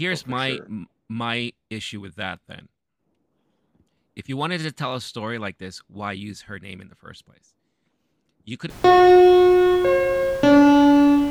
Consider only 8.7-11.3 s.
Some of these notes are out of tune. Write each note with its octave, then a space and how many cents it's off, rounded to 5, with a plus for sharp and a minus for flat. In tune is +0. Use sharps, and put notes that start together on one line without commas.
F#4 -40
C5 +45
D4 -40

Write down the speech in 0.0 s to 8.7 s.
here's for my sure. my issue with that then. If you wanted to tell a story like this, why use her name in the first place? You could